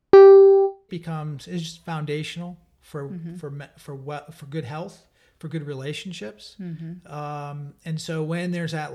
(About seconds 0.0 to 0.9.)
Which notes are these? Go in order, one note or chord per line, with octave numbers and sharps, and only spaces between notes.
G4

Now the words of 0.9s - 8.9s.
becomes is just foundational for for me- for what for good health, for good relationships. Um, and so when there's that